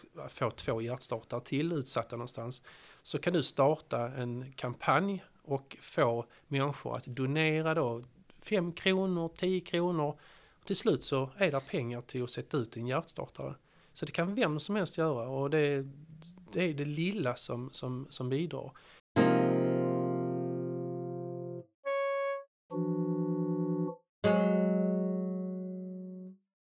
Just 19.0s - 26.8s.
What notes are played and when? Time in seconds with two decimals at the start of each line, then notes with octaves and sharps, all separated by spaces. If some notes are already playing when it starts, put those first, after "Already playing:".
19.16 C3 F3 G#3 A#3 D#4
21.86 C#5
22.71 E3 F3 D4 F#4
24.24 F#3 G#3